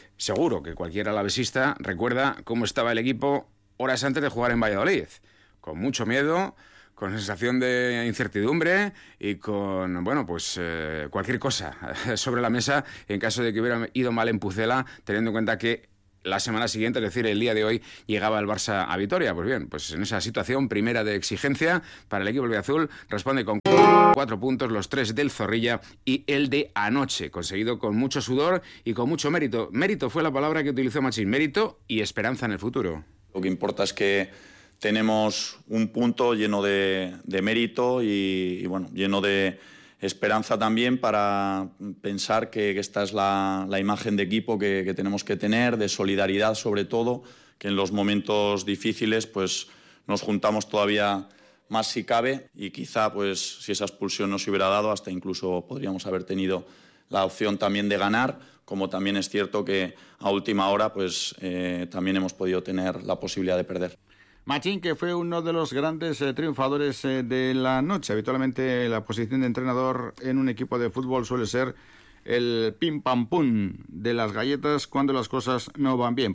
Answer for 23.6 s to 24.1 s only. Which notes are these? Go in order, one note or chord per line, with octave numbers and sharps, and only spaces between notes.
G3
F3
G#3
F4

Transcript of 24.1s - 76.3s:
cuatro puntos, los tres del Zorrilla y el de anoche, conseguido con mucho sudor y con mucho mérito. Mérito fue la palabra que utilizó Machín, mérito y esperanza en el futuro. Lo que importa es que tenemos un punto lleno de, mérito y, bueno, lleno de esperanza también para pensar que, esta es la, imagen de equipo que, tenemos que tener, de solidaridad sobre todo, que en los momentos difíciles pues nos juntamos todavía más si cabe y quizá pues si esa expulsión no se hubiera dado hasta incluso podríamos haber tenido la opción también de ganar, como también es cierto que a última hora pues eh, también hemos podido tener la posibilidad de perder. Machín, que fue uno de los grandes eh, triunfadores eh, de la noche. Habitualmente la posición de entrenador en un equipo de fútbol suele ser el pim pam pum de las galletas cuando las cosas no van bien.